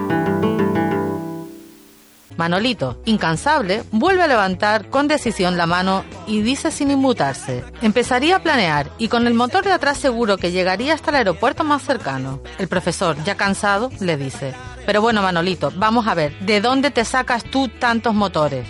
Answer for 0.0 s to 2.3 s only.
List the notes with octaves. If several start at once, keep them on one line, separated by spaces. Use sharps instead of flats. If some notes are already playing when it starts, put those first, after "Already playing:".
Already playing: G2 A3 G4
E3
G2
A3
G2
E3
G2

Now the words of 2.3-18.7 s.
Manolito, incansable, vuelve a levantar con decisión la mano y dice sin inmutarse. Empezaría a planear y con el motor de atrás seguro que llegaría hasta el aeropuerto más cercano. El profesor, ya cansado, le dice. Pero bueno, Manolito, vamos a ver, ¿de dónde te sacas tú tantos motores?